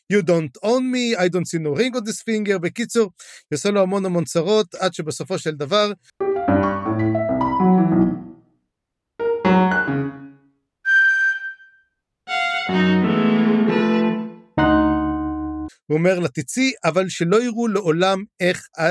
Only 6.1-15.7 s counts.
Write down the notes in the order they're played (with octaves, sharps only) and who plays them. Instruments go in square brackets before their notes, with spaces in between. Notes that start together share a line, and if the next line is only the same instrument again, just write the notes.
[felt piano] G4
F5
G2
C#6
A2
B6
E5
C2
B5
F#3
E3
B1
[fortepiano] A#4
F#3
F#6
C#3
[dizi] G6
[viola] F5 F#5
[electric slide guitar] F#2 [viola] D#4 F#4
[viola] E3 G#3 [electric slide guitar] A3 B3
[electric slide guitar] F3 A3 [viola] B4
[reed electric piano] D2 D#4 F#5 C6 F#6